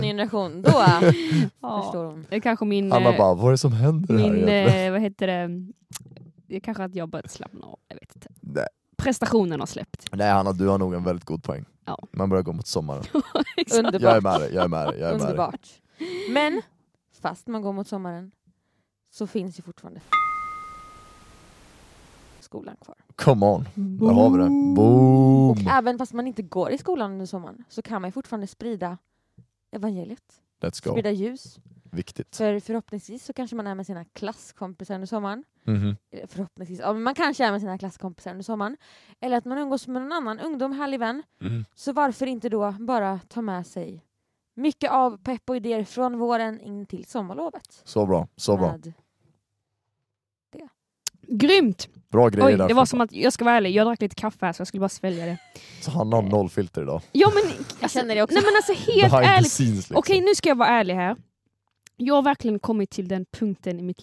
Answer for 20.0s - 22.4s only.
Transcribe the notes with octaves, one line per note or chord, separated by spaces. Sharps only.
D#6 C7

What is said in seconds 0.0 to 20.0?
på Ny Generation, då Ja, förstår hon. det är kanske min... Alla eh, bara, vad är det som händer här min egentligen? eh, vad heter det? Det är kanske att jag börjat slappna av, jag vet inte. Nej. Prestationen har släppt. Nej Hanna, du har nog en väldigt god poäng. Ja. Man börjar gå mot sommaren. Underbart. Jag är med dig, jag är med dig. Jag är med dig. Underbart. Men fast man går mot sommaren så finns ju fortfarande